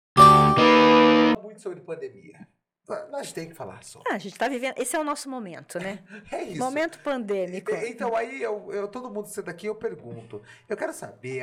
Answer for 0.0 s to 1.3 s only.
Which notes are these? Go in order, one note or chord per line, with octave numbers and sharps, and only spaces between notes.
D2 G4 D5 G5
A#3 D#4 B4